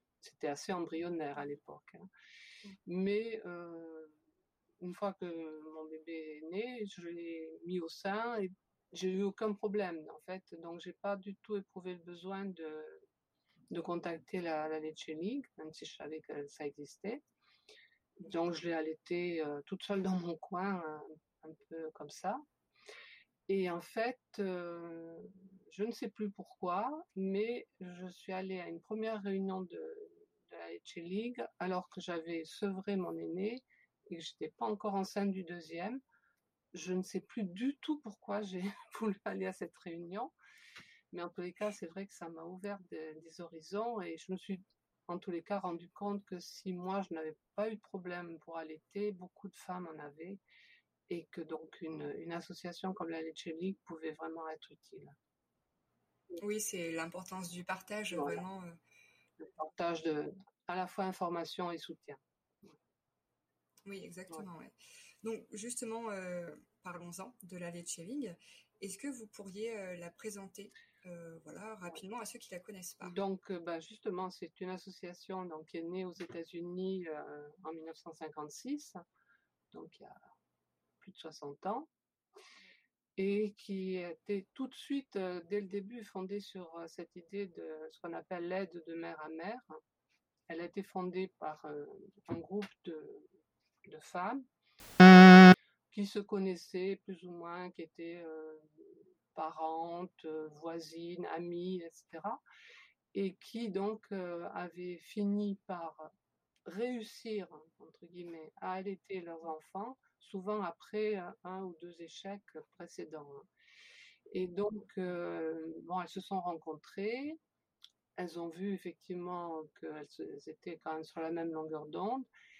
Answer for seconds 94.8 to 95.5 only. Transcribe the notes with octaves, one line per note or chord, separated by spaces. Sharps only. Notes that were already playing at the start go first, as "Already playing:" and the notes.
F#3